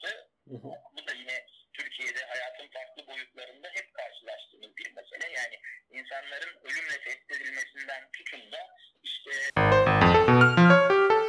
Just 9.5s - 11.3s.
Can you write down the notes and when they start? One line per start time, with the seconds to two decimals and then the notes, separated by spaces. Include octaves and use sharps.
9.56 G#1
9.72 C5
9.86 G#1
10.01 F2
10.14 A4
10.28 B2
10.41 F6
10.57 F3
10.70 C#5
10.90 G4
11.10 A4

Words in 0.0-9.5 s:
Bu da yine Türkiye'de hayatın farklı boyutlarında hep karşılaştığımız bir mesele. Yani insanların ölümle tehdit edilmesinden tutun da işte